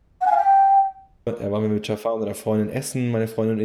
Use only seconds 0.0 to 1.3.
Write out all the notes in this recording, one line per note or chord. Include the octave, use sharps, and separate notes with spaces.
F#5
G#5
F5
G5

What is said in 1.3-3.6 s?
er war mit Jafar und seiner Freundin essen, meine Freundin und